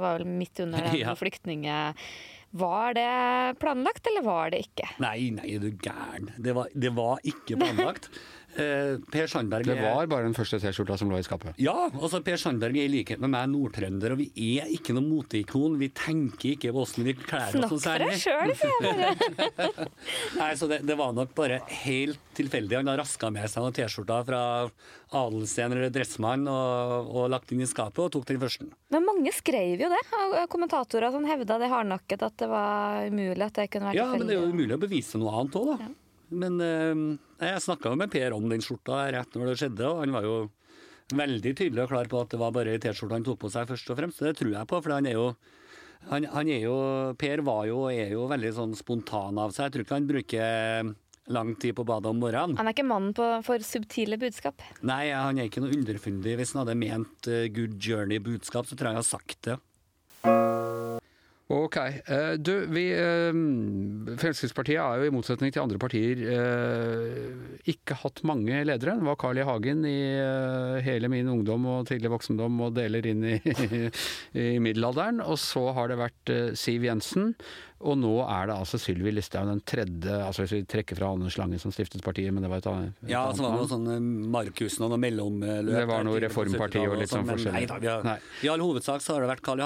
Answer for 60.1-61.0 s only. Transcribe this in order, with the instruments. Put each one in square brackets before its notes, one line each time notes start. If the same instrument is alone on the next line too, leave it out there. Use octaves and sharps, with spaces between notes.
[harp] A#2 F4 C#5 D#6